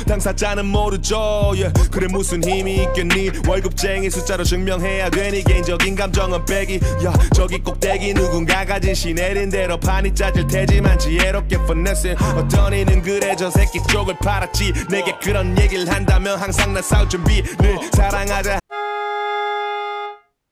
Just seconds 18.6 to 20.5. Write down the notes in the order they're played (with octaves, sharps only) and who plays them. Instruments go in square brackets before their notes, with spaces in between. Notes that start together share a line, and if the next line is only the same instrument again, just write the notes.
[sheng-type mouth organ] G#4 F5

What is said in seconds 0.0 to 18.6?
당사자는 모르죠 yeah. 그래 무슨 힘이 있겠니? 월급쟁이 숫자로 증명해야 되니? 개인적인 감정은 빼기 야. 저기 꼭대기 누군가가 지시 내린 대로 판이 짜질 테지만 지혜롭게 finessing 어떤 이는 그래 저 새끼 쪽을 팔았지. 내게 그런 얘기를 한다면 항상 난 싸울 준비 늘 사랑하자.